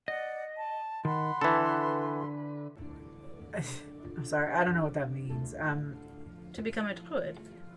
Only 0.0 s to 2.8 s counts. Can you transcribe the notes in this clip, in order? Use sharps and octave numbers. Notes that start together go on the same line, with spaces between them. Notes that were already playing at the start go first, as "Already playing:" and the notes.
D5 D#5 F#5
A5
D#3 F#5 B5 C6
D3 E3 A4 B4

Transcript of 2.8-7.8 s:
I'm sorry. I don't know what that means. Um, To become a druid.